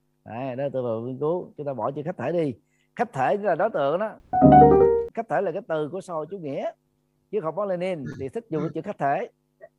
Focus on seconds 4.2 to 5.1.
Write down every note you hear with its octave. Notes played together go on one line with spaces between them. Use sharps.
F#5
D2 D3 G3 C4 D#5
F#5
A#4
G4
A#4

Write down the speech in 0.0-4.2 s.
Đấy, đối tượng và nghiên cứu. Chúng ta bỏ chữ khách thể đi. Khách thể là đối tượng đó.